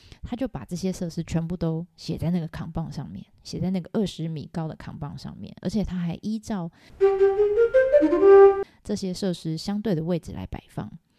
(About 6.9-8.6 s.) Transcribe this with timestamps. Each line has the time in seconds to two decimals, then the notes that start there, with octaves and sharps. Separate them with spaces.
7.01 G4
7.19 G4
7.37 G#4
7.56 A#4
7.74 C5
7.92 D5
8.01 D#4
8.11 F4
8.20 G4